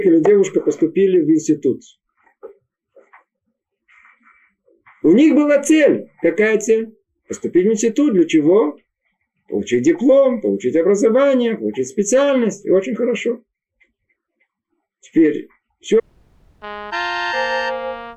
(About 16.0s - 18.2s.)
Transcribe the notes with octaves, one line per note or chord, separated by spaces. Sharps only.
G#3
F4 A5 A#5 G6
A#3 C5 G#5